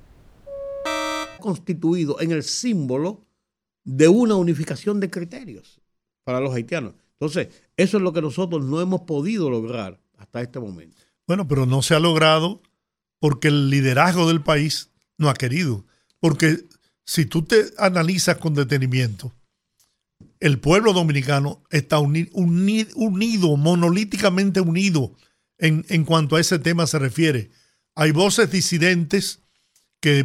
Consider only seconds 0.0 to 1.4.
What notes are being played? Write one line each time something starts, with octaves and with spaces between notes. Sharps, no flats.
C#5
D#4 E5 D6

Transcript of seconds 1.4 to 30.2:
constituido en el símbolo de una unificación de criterios para los haitianos. Entonces, eso es lo que nosotros no hemos podido lograr hasta este momento. Bueno, pero no se ha logrado porque el liderazgo del país no ha querido. Porque si tú te analizas con detenimiento, el pueblo dominicano está unido, monolíticamente unido en, en cuanto a ese tema se refiere. Hay voces disidentes que